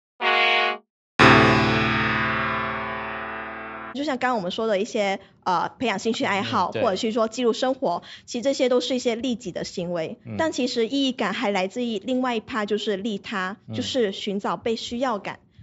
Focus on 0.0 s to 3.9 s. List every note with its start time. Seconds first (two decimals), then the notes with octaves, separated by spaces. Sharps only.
0.21 G#3 A#3 F#4
1.19 D2 A2 C3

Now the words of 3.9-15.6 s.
就像刚刚我们说的一些呃培养兴趣爱好，或者是说记录生活，其实这些都是一些利己的行为。但其实意义感还来自于另外一趴，就是利他，就是寻找被需要感。